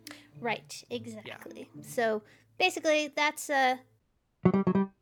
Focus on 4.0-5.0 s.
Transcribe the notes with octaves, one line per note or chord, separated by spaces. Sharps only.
F#3
G3
F#3
G3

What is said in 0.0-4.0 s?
Right, exactly. Yeah. So basically, that's uh,